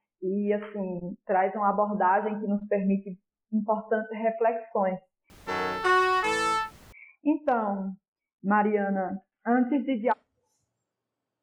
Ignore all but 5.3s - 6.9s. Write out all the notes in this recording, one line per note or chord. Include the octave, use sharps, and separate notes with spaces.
F#2 D#3 F#3 A4
F#4
A2 E3 A4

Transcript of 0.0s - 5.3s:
E, assim, traz uma abordagem que nos permite importantes reflexões.